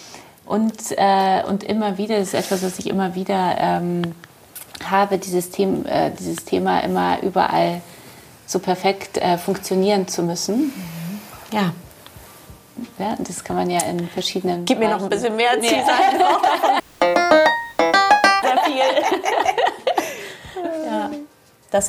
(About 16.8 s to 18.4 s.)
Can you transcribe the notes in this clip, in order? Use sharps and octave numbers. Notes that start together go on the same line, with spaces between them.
F3
F4
D#4
A#5
E3
G4
G#5
G4